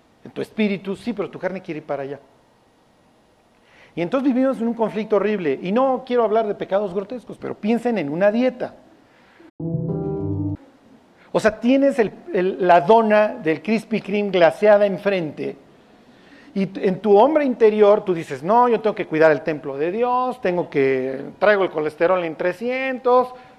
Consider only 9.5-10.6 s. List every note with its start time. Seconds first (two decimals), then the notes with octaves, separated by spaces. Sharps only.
9.60 E3
9.73 D2
9.88 G3
10.04 D#3
10.19 G2
10.34 D#3